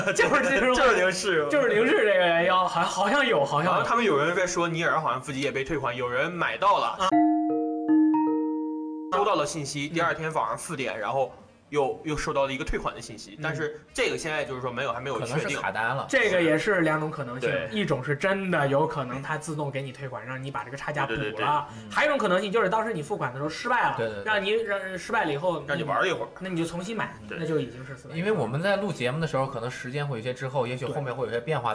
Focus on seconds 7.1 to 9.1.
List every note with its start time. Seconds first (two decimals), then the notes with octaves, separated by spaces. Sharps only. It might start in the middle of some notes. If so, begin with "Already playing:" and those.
7.12 D#4 F5
7.50 A#4
7.88 D#4
8.14 A#5
8.27 A#4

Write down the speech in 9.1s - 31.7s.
收到了信息，第二天早上四点，然后又又收到了一个退款的信息，但是这个现在就是说没有，还没有可能是确定。卡单了。这个也是两种可能性对，一种是真的有可能它自动给你退款，让你把这个差价补对对对了；嗯还有一种可能性就是当时你付款的时候失败了，对对对让你让失败了以后让你玩一会儿，那你就重新买，对那就已经是四百。因为我们在录节目的时候，可能时间会有些滞后，也许后面会有些变化。